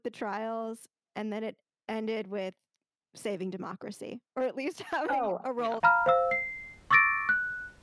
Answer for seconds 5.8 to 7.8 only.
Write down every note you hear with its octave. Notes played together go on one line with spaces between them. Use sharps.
F5 A#5 B5 F6
C5 F5 E6
C7
C#6 D6 E6 A6 A#6 D7
F#6